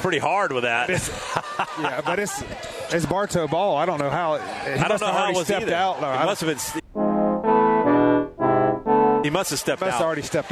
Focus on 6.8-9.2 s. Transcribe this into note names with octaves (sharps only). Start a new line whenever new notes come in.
F3 G#3 C4 D#4
E3 A3 B3 B4
E2 B2 D4
G#2 C3 E4
D3 A3 B3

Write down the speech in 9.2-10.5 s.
He must have stepped must out. already stepped